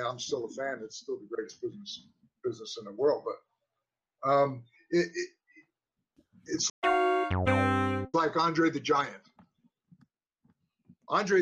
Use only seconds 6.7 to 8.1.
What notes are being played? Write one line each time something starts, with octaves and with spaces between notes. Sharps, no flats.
D#4 F#4 C#5 F5
F#2
G2 C4